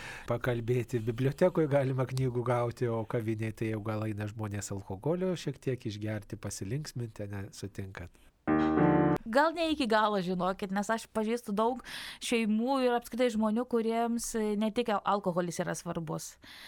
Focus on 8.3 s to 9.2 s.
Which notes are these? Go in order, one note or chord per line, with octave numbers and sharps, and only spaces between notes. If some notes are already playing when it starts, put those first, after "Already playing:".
D#2
D3 F3